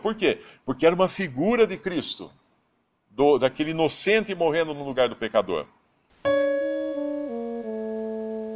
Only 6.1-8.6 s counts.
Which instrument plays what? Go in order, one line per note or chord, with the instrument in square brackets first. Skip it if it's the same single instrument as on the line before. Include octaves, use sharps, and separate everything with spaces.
[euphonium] D4 [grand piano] C#5
[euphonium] D#4
D4
A#3
A3